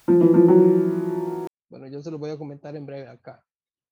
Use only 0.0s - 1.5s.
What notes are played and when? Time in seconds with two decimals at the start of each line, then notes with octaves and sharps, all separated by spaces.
0.08 F3
0.21 E3
0.34 F3
0.48 F#3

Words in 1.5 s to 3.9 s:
Bueno, yo se lo voy a comentar en breve acá.